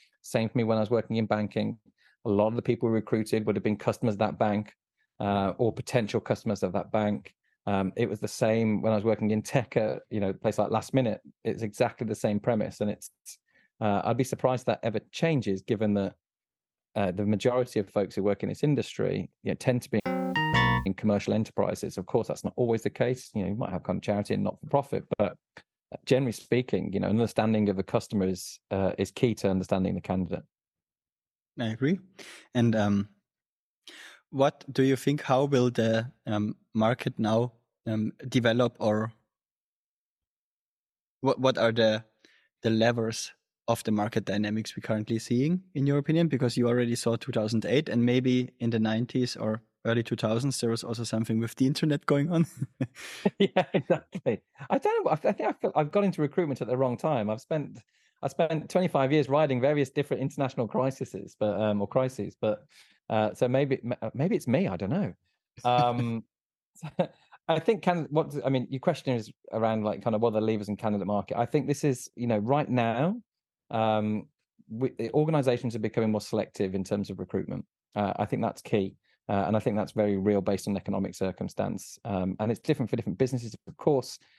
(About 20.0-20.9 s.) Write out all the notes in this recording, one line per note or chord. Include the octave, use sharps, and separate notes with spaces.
F#3 C4
D#3 A#5
B1 A#3 A#5 B5 C#6 A6